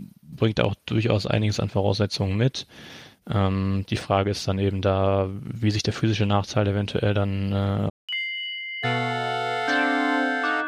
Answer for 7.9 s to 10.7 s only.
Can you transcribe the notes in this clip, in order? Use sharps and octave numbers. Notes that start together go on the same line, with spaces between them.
C7 F#7
B2 A4 F5 F#5 A6
C4 D4 G6 A6
D#4 D6 F#6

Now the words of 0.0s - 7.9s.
bringt auch durchaus einiges an Voraussetzungen mit. Ähm, die Frage ist dann eben da, wie sich der physische Nachteil eventuell dann äh,